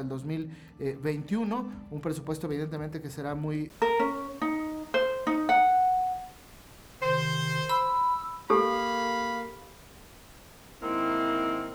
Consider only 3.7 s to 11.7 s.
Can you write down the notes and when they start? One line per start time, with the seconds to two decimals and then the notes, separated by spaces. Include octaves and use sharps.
3.82 A#4
3.99 C#4
4.42 D#4
4.94 C5
5.27 D#4
5.49 F#5
7.01 C3 D#3 C5
7.69 B5 E6
8.50 A#3 G4 A4 F5 B5
10.83 G#2 D#3 A#3 C4 E4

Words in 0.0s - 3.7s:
el 2021, un presupuesto evidentemente que será muy